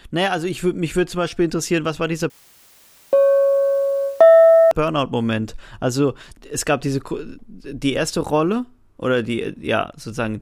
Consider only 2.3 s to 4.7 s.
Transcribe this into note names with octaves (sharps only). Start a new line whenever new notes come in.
C#5
E5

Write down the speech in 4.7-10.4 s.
Burnout-Moment? Also es gab diese die erste Rolle oder die ja sozusagen